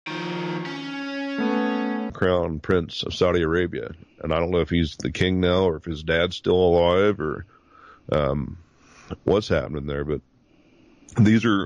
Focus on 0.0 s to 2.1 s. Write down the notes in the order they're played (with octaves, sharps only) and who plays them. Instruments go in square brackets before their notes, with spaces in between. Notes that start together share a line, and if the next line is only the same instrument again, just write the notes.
[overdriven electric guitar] D#3 F3
C#4
[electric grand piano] A3 B3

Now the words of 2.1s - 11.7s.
crown prince of Saudi Arabia. And I don't know if he's the king now or if his dad's still alive or um, what's happening there. But these are